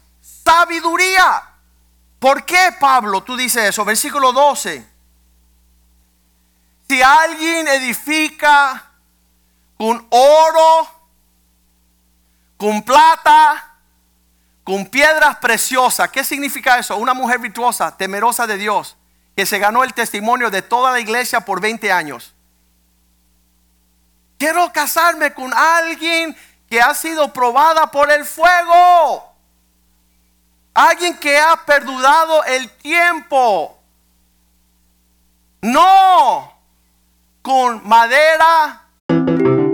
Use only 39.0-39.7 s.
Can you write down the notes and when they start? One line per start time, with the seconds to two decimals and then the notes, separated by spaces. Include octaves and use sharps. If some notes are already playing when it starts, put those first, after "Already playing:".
39.09 E3 C4
39.27 E3
39.37 E4 G4
39.45 C3
39.58 D3